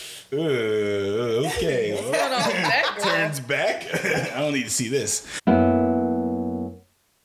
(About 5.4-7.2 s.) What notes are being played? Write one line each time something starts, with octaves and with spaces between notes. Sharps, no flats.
F#2 A#3 B3 E4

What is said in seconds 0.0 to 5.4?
"Uh, okay. well, What's going on with that girl? turns back. I don't need to see this.